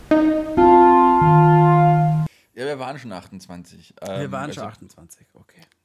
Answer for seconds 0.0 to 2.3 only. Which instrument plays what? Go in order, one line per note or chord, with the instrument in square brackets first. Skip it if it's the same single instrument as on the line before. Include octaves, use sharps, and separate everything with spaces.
[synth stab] D#4
[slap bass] C4 [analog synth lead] F4 [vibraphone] A5
[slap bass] D#3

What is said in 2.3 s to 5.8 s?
Ja, wir waren schon 28. Wir Ähm, waren also, schon 28, okay.